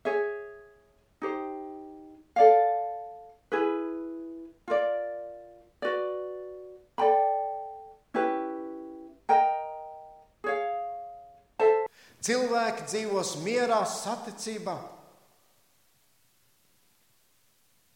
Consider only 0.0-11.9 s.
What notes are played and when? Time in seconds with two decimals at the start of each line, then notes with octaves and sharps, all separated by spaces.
0.05 G#4 C#5 E5
1.22 D#4 G4 C5
2.36 A4 D5 F5
3.52 E4 G#4 B4
4.68 F4 A#4 D5
5.82 F#4 B4 D5
6.98 A4 D5 G5 B5
8.14 C#4 E4 G4 B4
9.29 A#4 D#5 G5 A#5
10.44 G#4 C#5 F5
11.59 A4 C5 E5 A5